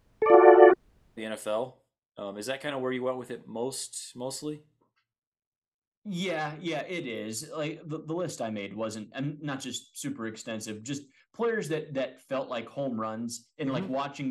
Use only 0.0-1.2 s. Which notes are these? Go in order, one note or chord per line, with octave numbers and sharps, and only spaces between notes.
F4 F#4 A4 D5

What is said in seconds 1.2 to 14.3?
the NFL. Um, is that kind of where you went with it most, mostly? Yeah, yeah, it is. Like the, the list I made wasn't and not just super extensive, just players that that felt like home runs and mm-hmm. like watching